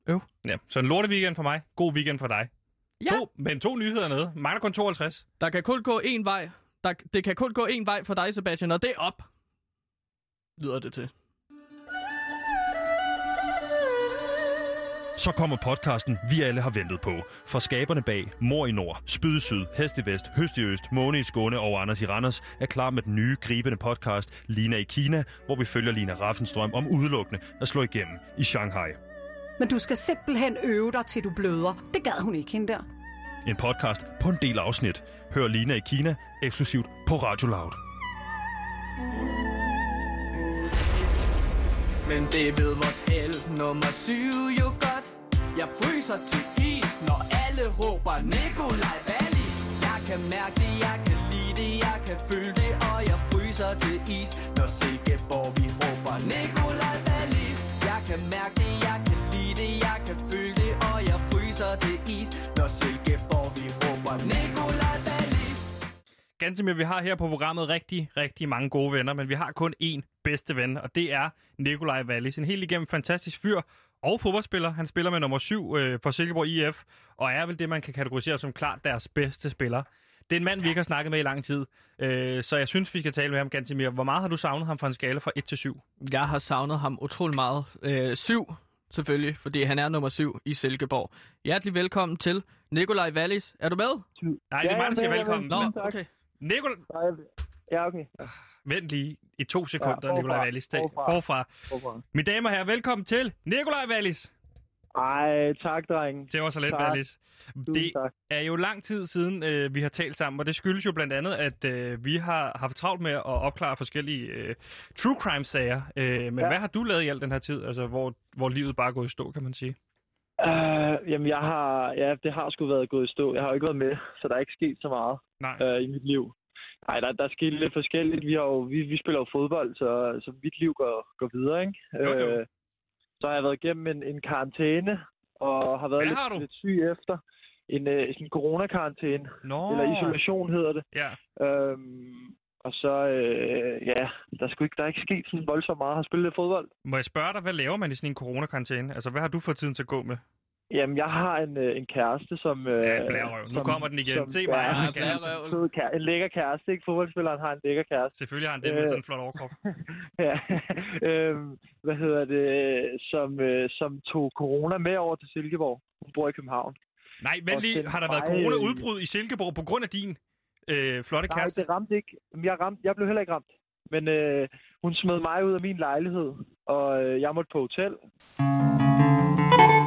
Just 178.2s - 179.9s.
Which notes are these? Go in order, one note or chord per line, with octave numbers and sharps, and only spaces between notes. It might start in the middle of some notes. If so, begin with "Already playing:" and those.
C#3
D2
C#3
D3
F2
D3
B4
D3 F#4 A4
A4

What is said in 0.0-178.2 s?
Ja, så en lorte weekend for mig, god weekend for dig. Ja. To, men to nyheder nede. Mangler kun 52. Der kan kun gå én vej. Der, det kan kun gå én vej for dig, Sebastian, og det er op. Lyder det til. Så kommer podcasten, vi alle har ventet på. For skaberne bag Mor i Nord, Spyd i Syd, Hest i Vest, Høst i Øst, Måne i Skåne og Anders i Randers er klar med den nye, gribende podcast Lina i Kina, hvor vi følger Lina Raffenstrøm om udelukkende at slå igennem i Shanghai. Men du skal simpelthen øve dig, til du bløder. Det gad hun ikke, hende der. En podcast på en del afsnit. Hør Lina i Kina eksklusivt på Radio Loud. Men det ved vores el nummer syv jo godt jeg fryser til is, når alle råber Nikolaj Wallis. Jeg kan mærke det, jeg kan lide det, jeg kan føle det Og jeg fryser til is, når Silkeborg vi råber Nikolaj Wallis. Jeg kan mærke det, jeg kan lide det, jeg kan føle det Og jeg fryser til is, når Silkeborg vi råber Nikolaj Wallis. Gansimir, vi har her på programmet rigtig, rigtig mange gode venner, men vi har kun én bedste ven, og det er Nikolaj Wallis. En helt igennem fantastisk fyr og fodboldspiller. Han spiller med nummer 7 øh, for Silkeborg IF, og er vel det, man kan kategorisere som klart deres bedste spiller. Det er en mand, vi ikke har snakket med i lang tid, øh, så jeg synes, vi skal tale med ham, Gansimir. Hvor meget har du savnet ham fra en skala fra 1 til 7? Jeg har savnet ham utrolig meget. Øh, syv, selvfølgelig, fordi han er nummer syv i Silkeborg. Hjertelig velkommen til Nikolaj Wallis. Er du med? Nej, det er mig, der er siger velkommen. Nå, okay. Nikol... Ja, okay. Vent lige i to sekunder, Ja, forfra. Nikolaj Wallis. Forfra. Forfra. Hvorfor? Mine damer og herrer, velkommen til Nikolaj Wallis. Ej, tak, dreng. Det var så let. Tusind Det tak. er jo lang tid siden, øh, vi har talt sammen, og det skyldes jo blandt andet, at øh, vi har haft travlt med at opklare forskellige øh, true crime-sager. Øh, men. Ja. hvad har du lavet i al den her tid, altså hvor, hvor livet bare er gået i stå, kan man sige? Uh, jamen, jeg har... Ja, det har sgu været gået i stå. Jeg har jo ikke været med, så der er ikke sket så meget Nej. uh, i mit liv. Nej, der, der er sket lidt forskelligt. Vi, har jo, vi, vi spiller jo fodbold, så, så mit liv går, går videre, ikke? Jo, jo. Øh, så har jeg været igennem en, en karantæne, og har været Hvad har lidt, lidt syg efter. En, sådan en coronakarantæne, Nå, eller isolation hedder det. ja. Øhm, og så, øh, ja, der er, sgu ikke, der er ikke sket sådan voldsomt meget. Jeg har spillet lidt fodbold. Må jeg spørge dig, hvad laver man i sådan en coronakarantæne? Altså, hvad har du fået tiden til at gå med? Jamen, jeg har en, øh, en kæreste, som... Øh, Ja, blærerøv. Nu som- kommer den igen. som- Se mig, jeg har en kæreste. kære- En lækker kæreste, ikke? Fodboldspilleren har en lækker kæreste. Selvfølgelig har han det med Øh. sådan en flot overkrop. ja, øhm, hvad hedder det? Som, øh, som tog corona med over til Silkeborg. Hun bor i København. Nej, Og lige. Har der været corona-udbrud i Silkeborg på grund af din øh, flotte Nej, kæreste? det ramte ikke. Jeg, ramte, jeg blev heller ikke ramt. Men øh, hun smed mig ud af min lejlighed, og øh, jeg måtte på hotel.